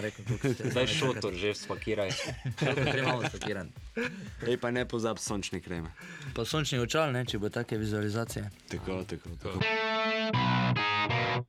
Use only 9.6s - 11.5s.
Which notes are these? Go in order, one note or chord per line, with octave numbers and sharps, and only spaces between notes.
A3
B1 B4
D#4 G#4
B2 A#3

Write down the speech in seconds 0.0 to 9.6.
tukaj ste. Zdaj šotor že spakiraj. Šotor že imamo spakiran. Ej, pa ne pozab sončne kreme. Pa sončni očal, ne, če bo take vizualizacije. Tako, tako, tako.